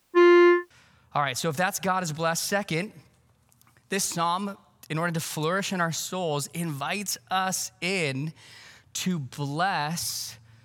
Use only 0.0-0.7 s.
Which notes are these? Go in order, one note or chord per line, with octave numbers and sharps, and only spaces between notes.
F4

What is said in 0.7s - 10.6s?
All right, so if that's God is blessed, second, this psalm, in order to flourish in our souls, invites us in to bless